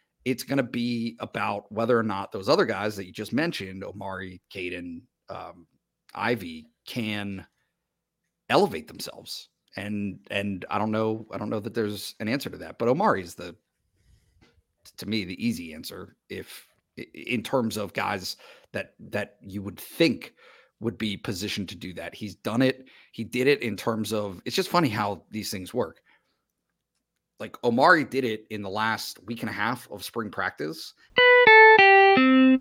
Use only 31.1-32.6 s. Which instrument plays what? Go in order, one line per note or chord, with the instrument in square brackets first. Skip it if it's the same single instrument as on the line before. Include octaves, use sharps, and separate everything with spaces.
[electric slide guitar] B4
A4
G4
C4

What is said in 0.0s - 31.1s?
it's going to be about whether or not those other guys that you just mentioned, Omari, Kaden, um, Ivey, can elevate themselves. And and I don't know, I don't know that there's an answer to that. But Omari is the, to me, the easy answer. If in terms of guys that that you would think would be positioned to do that, he's done it. He did it in terms of. It's just funny how these things work like Omari did it in the last week and a half of spring practice